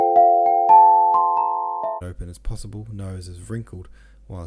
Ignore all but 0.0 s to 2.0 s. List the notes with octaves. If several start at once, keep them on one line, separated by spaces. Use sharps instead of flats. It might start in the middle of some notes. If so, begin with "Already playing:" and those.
Already playing: F4 A4 C5 F5 G5
F5
G5
A5
C6
A#5
E5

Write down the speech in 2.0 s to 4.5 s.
open as possible, nose as wrinkled, while